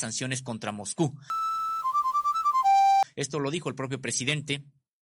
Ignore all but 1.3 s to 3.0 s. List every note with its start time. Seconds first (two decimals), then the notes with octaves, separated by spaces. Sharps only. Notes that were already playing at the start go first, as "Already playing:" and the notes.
Already playing: E6
1.84 C6
1.93 D6
2.03 C6
2.13 D6
2.24 D6
2.34 E6
2.44 D6
2.53 C6
2.64 G5